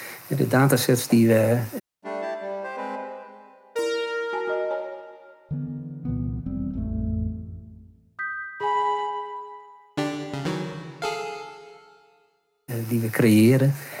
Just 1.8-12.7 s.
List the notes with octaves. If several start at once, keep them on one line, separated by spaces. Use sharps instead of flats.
G3 A3 D4
E4 G4 A5
G3
G4 C5
G#3 C4 B4
E4 A#4 D5
F#4 G#5 A5
F#4 D#5
C#5 G#5 A#5
D3 E3 B3
C2 A#2 E3 B3
F1 G3 C4
A1 F2 A3
D#6 G6 B6
G#4 G#5 B5
D3 D4 G4
C#3
D#3 E3 F#3
G#4 A4 F5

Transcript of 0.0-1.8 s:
de datasets die we, eh,